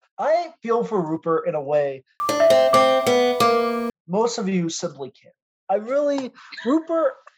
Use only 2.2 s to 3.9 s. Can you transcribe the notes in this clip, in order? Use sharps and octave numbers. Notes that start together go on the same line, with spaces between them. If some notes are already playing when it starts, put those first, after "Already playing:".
Already playing: D6
D4
E5
C4
C4 D6
B3 B4
A#3 D6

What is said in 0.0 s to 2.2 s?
I feel for Rupert in a way